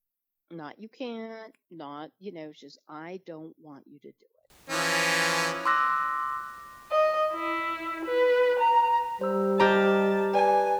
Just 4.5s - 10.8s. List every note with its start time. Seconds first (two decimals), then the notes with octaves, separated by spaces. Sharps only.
4.70 E3 F3 C#4
5.66 C6 D6 E6 F#6 A#6
6.92 D#5
7.33 E4
8.05 B4
8.59 A#5
9.21 G3 C5 E6
9.60 G4 C5 D#5 A5 A#5 F6
10.34 B4 D5 G#5 A5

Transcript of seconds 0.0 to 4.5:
not you can't, not, you know, she's, I don't want you to do it.